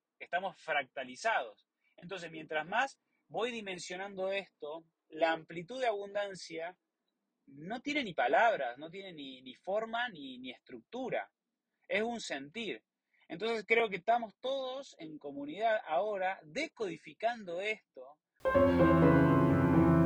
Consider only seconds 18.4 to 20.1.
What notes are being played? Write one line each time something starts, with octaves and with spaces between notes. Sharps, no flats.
C5
F2 C#5
E3 C5
C#3 B4
F2
F2
E3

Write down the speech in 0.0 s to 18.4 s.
que estamos fractalizados. Entonces, mientras más voy dimensionando esto, la amplitud de abundancia no tiene ni palabras, no tiene ni, forma ni, ni estructura. Es un sentir. Entonces creo que estamos todos en comunidad ahora decodificando esto